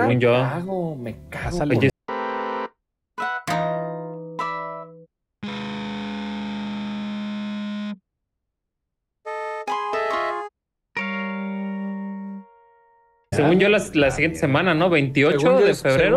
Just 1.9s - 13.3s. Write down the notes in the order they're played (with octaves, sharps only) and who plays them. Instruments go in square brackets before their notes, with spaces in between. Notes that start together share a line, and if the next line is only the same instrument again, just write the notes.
[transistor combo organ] A3 C4 G4 A#4 B4
[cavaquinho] B4 E5 F#5
[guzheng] E3 D#4 [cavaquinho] F4 A#5
[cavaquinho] D5 E5 B5
[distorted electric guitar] G#3 B4
[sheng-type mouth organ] A4 D#5
[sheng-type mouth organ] G#4 [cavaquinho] G#5 B5 C6
[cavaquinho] A4 [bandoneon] D#5 E5
[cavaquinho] F4 C6 C#6
[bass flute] G3 [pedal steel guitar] A#4 C#5 F5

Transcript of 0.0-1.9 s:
según Me yo. cago, me cago. Oye, ya.